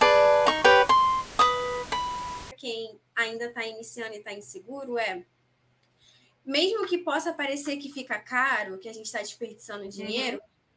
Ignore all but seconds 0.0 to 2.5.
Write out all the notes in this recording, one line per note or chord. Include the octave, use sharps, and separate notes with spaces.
G#4 B4 D5 A5
D#4 C#6
G4 B4 C#5 G5
C6
B4 B5 D#6
B5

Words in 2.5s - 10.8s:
quem ainda está iniciando e está inseguro, é mesmo que possa parecer que fica caro, que a gente está desperdiçando dinheiro, uhum